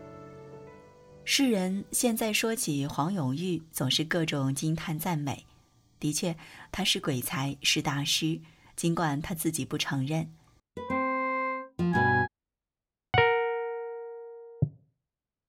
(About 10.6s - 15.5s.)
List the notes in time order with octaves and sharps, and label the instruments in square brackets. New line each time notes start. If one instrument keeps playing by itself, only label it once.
[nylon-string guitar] B4
[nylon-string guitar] C4 [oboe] C5
[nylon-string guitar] F3
[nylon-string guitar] G2 B2 B4 [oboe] G#5
[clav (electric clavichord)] A#4 F#5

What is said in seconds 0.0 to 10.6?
世人现在说起黄永玉，总是各种惊叹赞美。的确，他是鬼才，是大师。尽管他自己不承认，